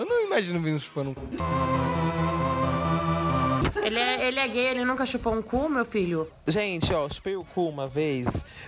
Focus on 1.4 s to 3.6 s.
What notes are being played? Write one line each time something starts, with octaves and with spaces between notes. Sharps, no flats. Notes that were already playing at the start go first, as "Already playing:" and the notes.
Already playing: E2 C5
C3
E2 B4
E3
E2 C5
C3
E2 D5
E3
E2
C3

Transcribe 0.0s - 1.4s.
Eu não imagino o Vinícius chupando um cu.